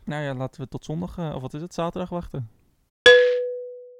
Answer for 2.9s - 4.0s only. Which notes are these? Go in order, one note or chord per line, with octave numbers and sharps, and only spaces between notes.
B4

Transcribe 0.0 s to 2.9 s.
Nou ja, laten we tot zondag, eh, of wat is het, zaterdag wachten.